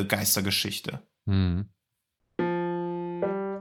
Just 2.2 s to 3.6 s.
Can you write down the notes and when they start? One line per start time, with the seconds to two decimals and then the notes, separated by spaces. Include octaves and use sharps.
2.39 F3
3.22 G3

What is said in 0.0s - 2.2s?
Geistergeschichte. Hm.